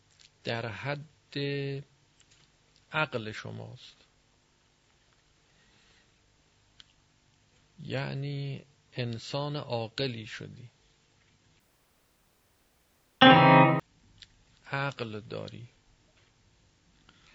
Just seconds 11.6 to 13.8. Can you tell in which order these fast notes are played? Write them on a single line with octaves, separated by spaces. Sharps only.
C4 C#3 E3 D#4